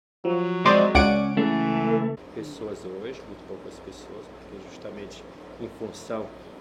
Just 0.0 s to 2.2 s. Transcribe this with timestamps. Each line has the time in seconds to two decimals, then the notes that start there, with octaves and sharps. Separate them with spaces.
0.25 F3 F#3
0.65 G#3 C4 C5 D5 D#5
0.95 C#2 C#4 D5 F#5 D7
1.37 C#3 E3 A3